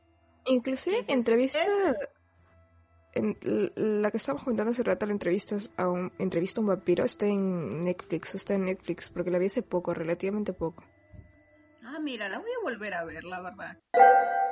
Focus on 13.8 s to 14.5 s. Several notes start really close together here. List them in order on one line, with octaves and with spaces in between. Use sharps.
F5 B4 G5 C#5